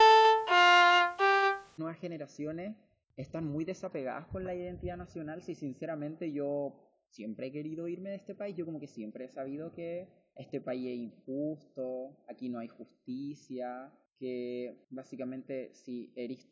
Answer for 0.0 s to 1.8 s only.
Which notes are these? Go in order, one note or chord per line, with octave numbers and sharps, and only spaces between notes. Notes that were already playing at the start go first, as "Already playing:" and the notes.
Already playing: A4
F4
G4